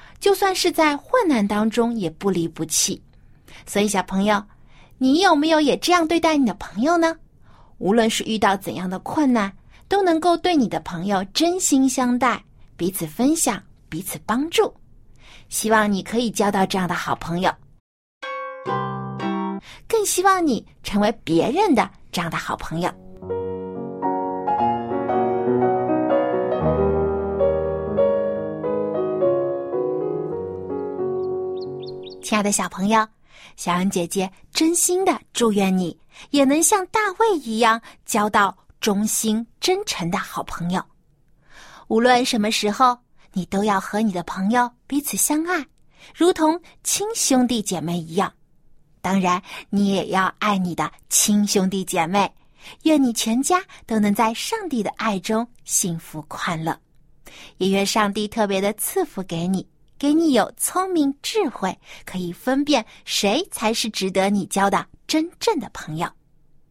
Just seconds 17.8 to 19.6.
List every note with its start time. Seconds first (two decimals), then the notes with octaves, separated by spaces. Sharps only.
18.22 C#4 C5 C#6
18.66 C2 G4 B4 C6
19.19 G3 E4 A#5 C#6